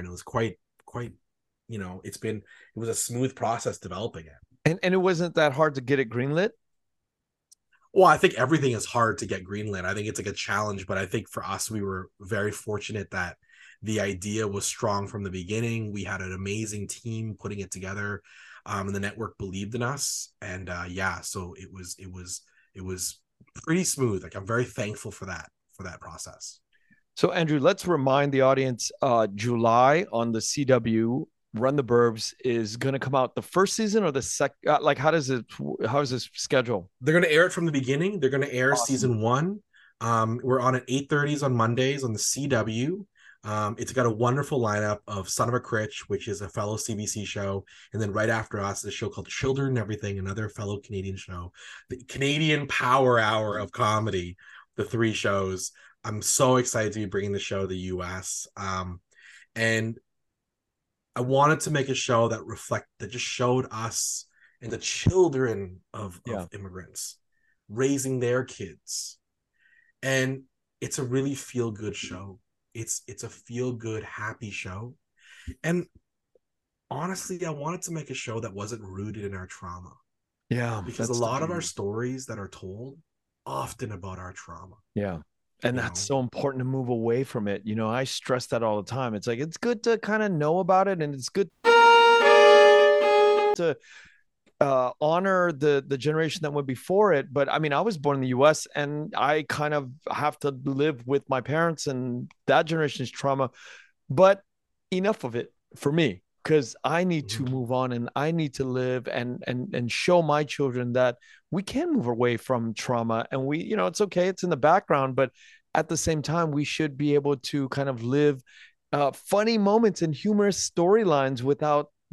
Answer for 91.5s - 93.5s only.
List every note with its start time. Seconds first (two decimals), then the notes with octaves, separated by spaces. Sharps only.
91.65 A#4 A#5
92.23 G#4 D5
93.01 G#4